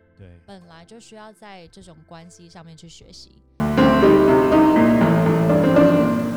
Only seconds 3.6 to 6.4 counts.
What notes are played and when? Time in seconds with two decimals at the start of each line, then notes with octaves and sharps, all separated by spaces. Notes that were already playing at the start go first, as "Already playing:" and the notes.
Already playing: D2
3.77 D2 C4
4.02 G3 D#4
4.28 C3
4.51 C2 D#4
4.76 A#2
5.01 A1
5.26 A1
5.49 G2 D4
5.63 C4
5.73 F3 D4
5.99 A#2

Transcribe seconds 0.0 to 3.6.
对，本来就需要在这种关系上面去学习。